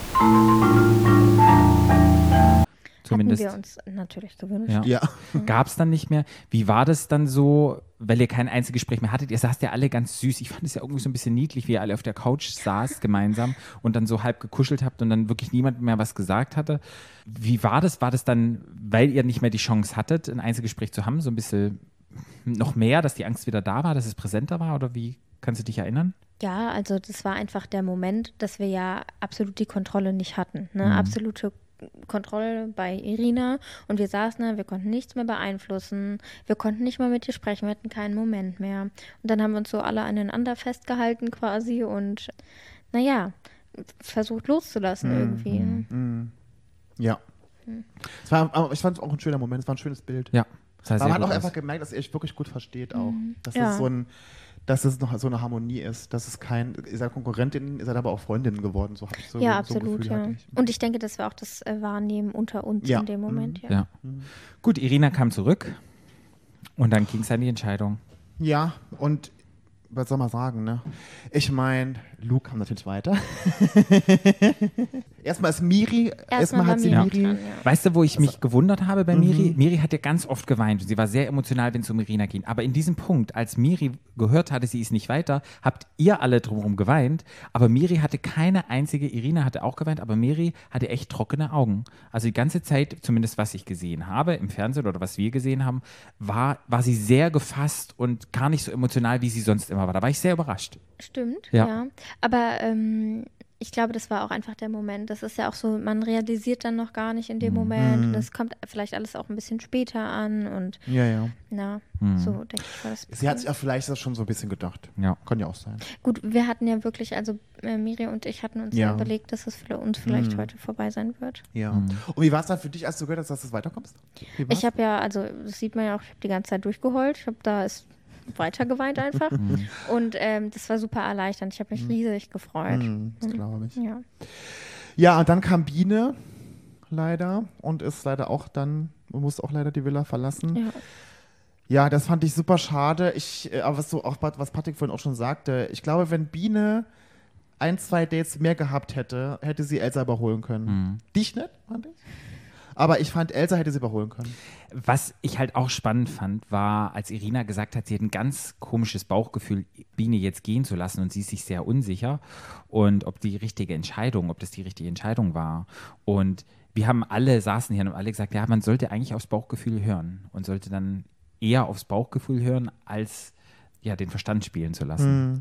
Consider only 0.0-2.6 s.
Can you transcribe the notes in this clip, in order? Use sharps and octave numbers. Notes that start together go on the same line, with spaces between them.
C6
A#2 A3 E4 A#5
C6
C6
A2 G3 D4 F4 D6
F6
A2 G3 D4 F4
A5
E2 E3 G3 D4 A#5
E2 E3 G3 D4
E2 E3 A3 G5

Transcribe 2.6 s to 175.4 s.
Zumindest. Hatten wir uns natürlich gewünscht. Ja. Ja. Gab es dann nicht mehr. Wie war das dann so, weil ihr kein Einzelgespräch mehr hattet? Ihr saßt ja alle ganz süß. Ich fand es ja irgendwie so ein bisschen niedlich, wie ihr alle auf der Couch saßt gemeinsam und dann so halb gekuschelt habt und dann wirklich niemand mehr was gesagt hatte. Wie war das? War das dann, weil ihr nicht mehr die Chance hattet, ein Einzelgespräch zu haben, so ein bisschen noch mehr, dass die Angst wieder da war, dass es präsenter war? Oder wie kannst du dich erinnern? Ja, also das war einfach der Moment, dass wir ja absolut die Kontrolle nicht hatten. Ne? Mhm. Absolute Kontrolle bei Irina und wir saßen da, wir konnten nichts mehr beeinflussen, wir konnten nicht mal mit ihr sprechen, wir hatten keinen Moment mehr. Und dann haben wir uns so alle aneinander festgehalten quasi und naja, versucht loszulassen Mhm. irgendwie. ne? Ja. Es war, aber ich fand es auch ein schöner Moment, es war ein schönes Bild. Ja. Das sehr man hat auch einfach gemerkt, dass ihr euch wirklich gut versteht auch. Dass Ja. es so ein, dass es noch so eine Harmonie ist. Dass es kein, ihr seid Konkurrentinnen, ihr seid aber auch Freundinnen geworden. So habe ich so, ja, so ein absolut, Gefühl ja. ich. Und ich denke, das war auch das äh, Wahrnehmen unter uns Ja. in dem Moment, ja. Ja. Gut, Irina kam zurück und dann ging es an die Entscheidung. Ja, und was soll man sagen, ne? Ich meine, Luke kam natürlich weiter. erstmal ist Miri, erstmal war hat sie Miri Miri. dran, ja. Weißt du, wo ich Also mich gewundert habe bei Miri? Mhm. Miri hat ja ganz oft geweint. und Sie war sehr emotional, wenn es um Irina ging. Aber in diesem Punkt, als Miri gehört hatte, sie ist nicht weiter, habt ihr alle drumherum geweint. Aber Miri hatte keine einzige, Irina hatte auch geweint, aber Miri hatte echt trockene Augen. Also die ganze Zeit, zumindest was ich gesehen habe im Fernsehen oder was wir gesehen haben, war, war sie sehr gefasst und gar nicht so emotional, wie sie sonst immer war. Da war ich sehr überrascht. Stimmt, Ja. ja. Aber ähm, ich glaube, das war auch einfach der Moment. Das ist ja auch so, man realisiert dann noch gar nicht in Mhm. dem Moment. Und es kommt vielleicht alles auch ein bisschen später an. Und Ja, ja. na, Mhm. so denke ich war das. Sie hat sich auch vielleicht das schon so ein bisschen gedacht. Ja. Kann ja auch sein. Gut, wir hatten ja wirklich, also äh, Miri und ich hatten uns ja, Ja. überlegt, dass es für uns vielleicht Mhm. heute vorbei sein wird. Ja. Und wie war es dann für dich, als du gehört hast, dass du weiterkommst? Ich habe ja, also das sieht man ja auch, ich habe die ganze Zeit durchgeheult. Ich habe da ist weiter geweint einfach. und ähm, das war super erleichternd. Ich habe mich riesig gefreut. Hm, das glaube ich. Ja. Ja, und dann kam Biene leider und ist leider auch dann, musste auch leider die Villa verlassen. ja. Ja, das fand ich super schade. Ich, äh, aber was so auch was Patrick vorhin auch schon sagte, ich glaube, wenn Biene ein, zwei Dates mehr gehabt hätte, hätte sie Elsa überholen können. Dich nicht, fand ich. Aber ich fand, Elsa hätte sie überholen können. Was ich halt auch spannend fand, war, als Irina gesagt hat, sie hat ein ganz komisches Bauchgefühl, Biene jetzt gehen zu lassen und sie ist sich sehr unsicher und ob die richtige Entscheidung, ob das die richtige Entscheidung war. Und wir haben alle, saßen hier und haben alle gesagt, ja, man sollte eigentlich aufs Bauchgefühl hören und sollte dann eher aufs Bauchgefühl hören, als ja, den Verstand spielen zu lassen.